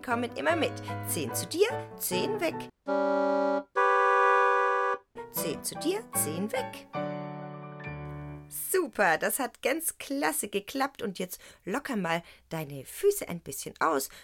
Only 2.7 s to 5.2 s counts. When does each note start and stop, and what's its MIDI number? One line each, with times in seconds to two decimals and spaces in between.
2.87 3.58 55
2.87 3.58 61
3.76 4.93 67
3.76 4.93 71
3.76 4.93 73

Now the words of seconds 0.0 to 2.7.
kommen immer mit. Zehen zu dir, Zehen weg,